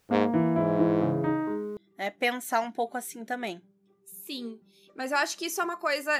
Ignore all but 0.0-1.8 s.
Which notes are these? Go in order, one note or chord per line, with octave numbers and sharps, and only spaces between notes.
G#2 A#3
E3
G#2 E4
E3
C#3
D#4
G#3